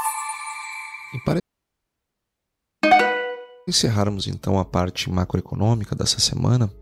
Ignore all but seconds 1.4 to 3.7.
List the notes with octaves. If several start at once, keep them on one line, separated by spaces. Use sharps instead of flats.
D#4
F#5
B4